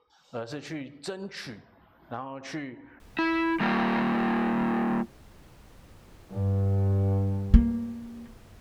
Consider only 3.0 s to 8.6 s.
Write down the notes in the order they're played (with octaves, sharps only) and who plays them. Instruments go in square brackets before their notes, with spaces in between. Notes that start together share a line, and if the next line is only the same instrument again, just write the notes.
[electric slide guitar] E4
G3 A#3 F4
[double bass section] G2
[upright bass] A#3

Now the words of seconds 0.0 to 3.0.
而是去争取，然后去。